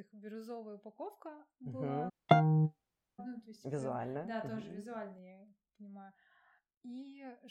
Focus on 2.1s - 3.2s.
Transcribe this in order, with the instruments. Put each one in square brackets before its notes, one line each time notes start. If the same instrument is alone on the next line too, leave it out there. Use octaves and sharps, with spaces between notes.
[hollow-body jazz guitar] D#3 F5